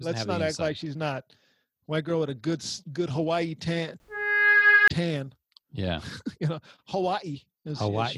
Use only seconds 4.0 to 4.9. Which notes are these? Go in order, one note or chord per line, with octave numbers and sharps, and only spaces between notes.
G#4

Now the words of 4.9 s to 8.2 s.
tan Yeah, you know, Hawaii. as- as Hawaii.